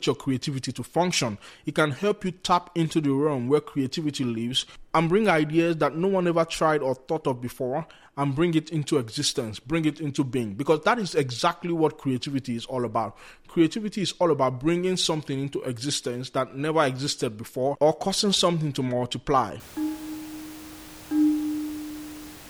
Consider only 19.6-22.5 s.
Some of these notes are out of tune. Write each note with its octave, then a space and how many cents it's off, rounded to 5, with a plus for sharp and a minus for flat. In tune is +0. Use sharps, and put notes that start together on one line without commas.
D#4 -10
D#4 -45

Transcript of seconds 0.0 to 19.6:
your creativity to function. It can help you tap into the realm where creativity lives and bring ideas that no one ever tried or thought of before and bring it into existence, bring it into being. Because that is exactly what creativity is all about. Creativity is all about bringing something into existence that never existed before or causing something to multiply.